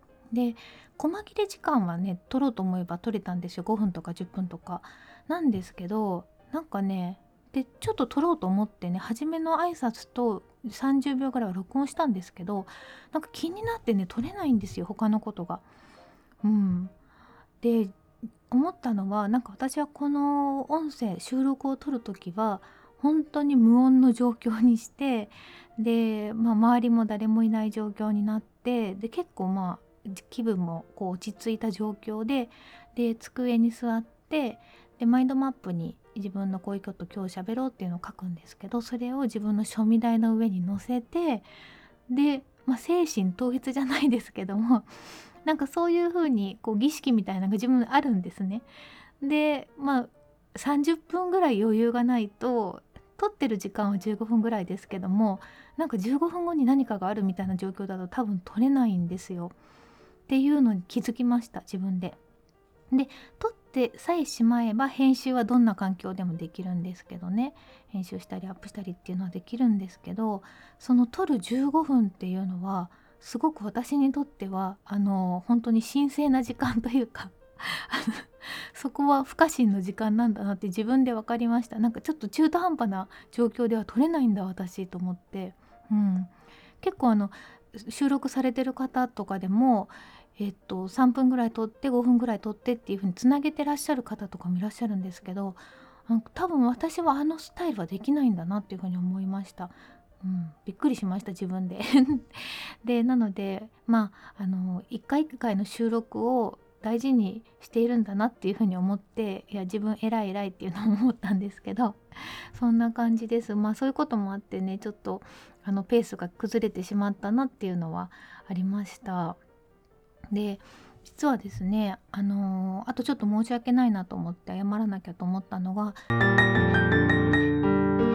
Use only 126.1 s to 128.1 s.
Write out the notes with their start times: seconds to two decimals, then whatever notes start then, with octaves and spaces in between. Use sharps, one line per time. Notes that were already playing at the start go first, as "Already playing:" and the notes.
Already playing: A#2 A#6
126.20 G3 A6
126.38 A#6
126.55 F2 A6
126.74 G6
126.91 D3 A6
127.10 A#6
127.27 D3
127.33 A#6
127.63 G3
127.99 A#3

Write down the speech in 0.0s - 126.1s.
で 細切れ時間はね取ろうと思えば取れたんですよ5分とか10分とか なんですけどなんかね でちょっと撮ろうと思ってね初めの挨拶と30秒ぐらいは録音したんですけど なんか気になってね撮れないんですよ他のことが。うん、で思ったのはなんか私はこの音声収録を撮る時は本当に無音の状況にしてで、まあ、周りも誰もいない状況になってで結構まあ気分もこう落ち着いた状況でで机に座ってでマインドマップに自分のこういうこと今日喋ろうっていうのを書くんですけどそれを自分の書味台の上に載せてで、まあ、精神統一じゃないですけどもなんかそういう風にこう儀式みたいなのが自分あるんですね。でまあ 30分ぐらい余裕がないと 撮ってる時間は15分ぐらいですけども なんか15分後に何かがあるみたいな状況だと多分撮れないんですよ。っていうのに気づきました自分で。で撮ってさえしまえば編集はどんな環境でもできるんですけどね編集したりアップしたりっていうのはできるんですけど その撮る15分っていうのはすごく私にとってはあの本当に神聖な時間というか そこは不可侵の時間なんだなって自分で分かりました。なんかちょっと中途半端な状況では撮れないんだ私と思って、うん、結構あの収録されてる方とかでも えっと、3分ぐらい撮って5分ぐらい撮ってっていう風につなげてらっしゃる方とかもいらっしゃるんですけど 多分私はあのスタイルはできないんだなっていう風に思いました。うん、びっくりしました自分で。でなのでまああの一回一回の収録を大事にしているんだなっていうふうに思っていや自分偉い偉いっていうのを思ったんですけどそんな感じです。まあそういうこともあってねちょっとあのペースが崩れてしまったなっていうのはありました。で実はですねあのあとちょっと申し訳ないなと思って謝らなきゃと思ったのが